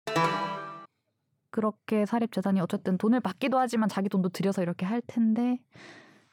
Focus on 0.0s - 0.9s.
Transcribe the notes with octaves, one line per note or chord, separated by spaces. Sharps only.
A3
E3
G3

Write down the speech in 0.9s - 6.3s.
그렇게 사립재단이 어쨌든 돈을 받기도 하지만 자기 돈도 들여서 이렇게 할 텐데